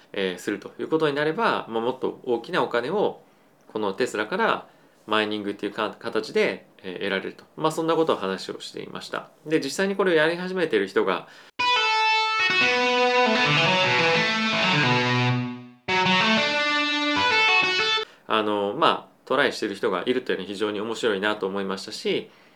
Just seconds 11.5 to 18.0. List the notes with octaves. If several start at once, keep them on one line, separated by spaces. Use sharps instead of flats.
B4
A4
F#4
F#4
B3
A3
B3
D3
E3
F#3
B2
E3
A3
E3
F#3
D3
B2
F#3
F#3
A3
D4
B4
A4
F#4
F#4
A4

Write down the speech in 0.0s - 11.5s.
えー、するということになれば、まあ、もっと大きなお金をこのテスラからマイニングっていうか形で、え、得られると、まあ、そんなことを話をしていましたで実際にこれをやり始めている人が